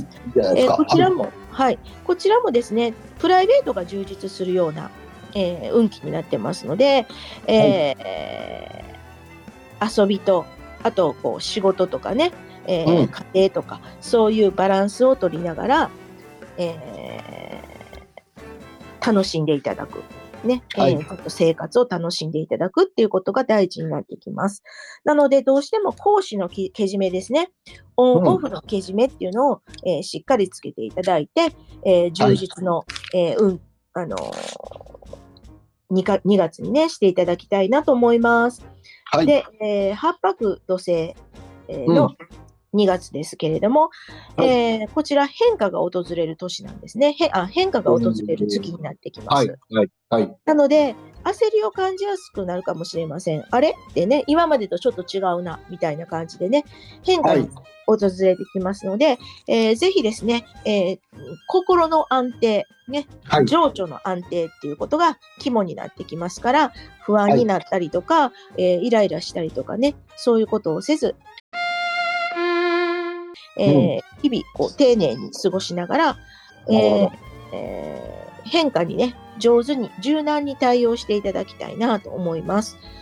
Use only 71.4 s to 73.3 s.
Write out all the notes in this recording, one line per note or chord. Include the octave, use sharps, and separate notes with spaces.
F5
F4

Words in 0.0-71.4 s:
いいじゃないでえー。こちらも、はい、こちらもですね、プライベートが充実するような、えー運気になってますので、えー遊びと、あとこう仕事とかね、えーうん。家庭とか、そういうバランスを取りながら、えー楽しんでいただく。ね、はいえーちょっと生活を楽しんでいただくっていうことが大事になってきます。なので、どうしても講師のきけじめですね。オンうんオフのけじめっていうのを、えーしっかりつけていただいて、えー充実の、えーうん、あのー、2, か2月にね、していただきたいなと思います。はい。で、えー八白土星、えーうんの 2月ですけれども、はいえーこちら変化が訪れる年なんですね。へあ変化が訪れる月になってきます。はい。はい。はい。なので、焦りを感じやすくなるかもしれません。あれ？ってね、今までとちょっと違うな、みたいな感じでね、変化に訪れてきますので、えーぜひですね、えー心の安定、ね、はい。情緒の安定っていうことが肝になってきますから、不安になったりとか、えーイライラしたりとかね、そういうことをせず、